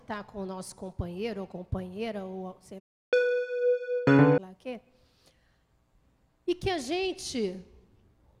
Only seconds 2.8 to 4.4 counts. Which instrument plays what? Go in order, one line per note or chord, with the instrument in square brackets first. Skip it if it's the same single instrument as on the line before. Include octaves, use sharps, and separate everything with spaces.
[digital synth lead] B4
[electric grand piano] C#3 [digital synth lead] B4
[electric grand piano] D3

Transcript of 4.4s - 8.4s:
lá o quê, e que a gente